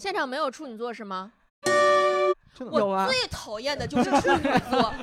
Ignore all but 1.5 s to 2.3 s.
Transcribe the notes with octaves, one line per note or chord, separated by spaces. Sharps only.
F#4 D5